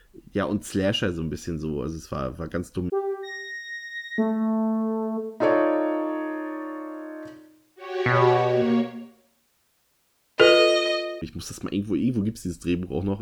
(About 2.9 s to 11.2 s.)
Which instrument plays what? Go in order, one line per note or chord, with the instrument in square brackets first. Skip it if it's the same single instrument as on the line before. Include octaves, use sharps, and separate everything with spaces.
[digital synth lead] G4
A#6
A3
[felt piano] D#4 F4 A4 C#5 D5
[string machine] F#4 G4 C#5
[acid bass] B2
[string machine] A#3 C#5
[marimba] F4 B4 [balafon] A4 [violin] D#5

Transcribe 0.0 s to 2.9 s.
ja, und Slasher so ein bisschen so. Also es war, war ganz dumm.